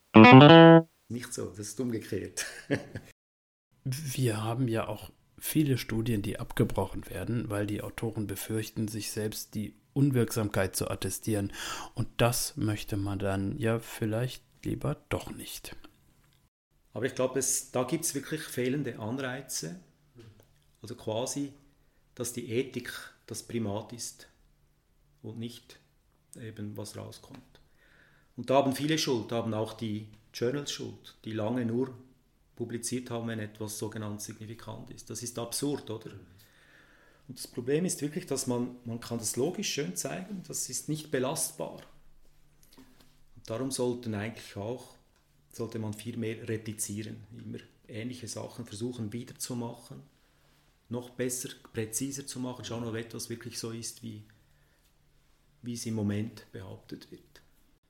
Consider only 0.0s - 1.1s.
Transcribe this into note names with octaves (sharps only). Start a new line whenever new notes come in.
A2
B3
C3
D3
E3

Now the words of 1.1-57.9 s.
nicht so, das ist umgekehrt. Wir haben ja auch viele Studien, die abgebrochen werden, weil die Autoren befürchten, sich selbst die Unwirksamkeit zu attestieren. Und das möchte man dann ja vielleicht lieber doch nicht. Aber ich glaube, da gibt es wirklich fehlende Anreize. Also quasi, dass die Ethik das Primat ist und nicht eben was rauskommt. Und da haben viele Schuld, da haben auch die Journals Schuld, die lange nur publiziert haben, wenn etwas sogenannt signifikant ist. Das ist absurd, oder? Und das Problem ist wirklich, dass man, man kann das logisch schön zeigen, das ist nicht belastbar. Und darum sollten eigentlich auch, sollte man viel mehr replizieren, immer ähnliche Sachen versuchen wiederzumachen, noch besser, präziser zu machen, schauen, ob etwas wirklich so ist, wie, wie es im Moment behauptet wird.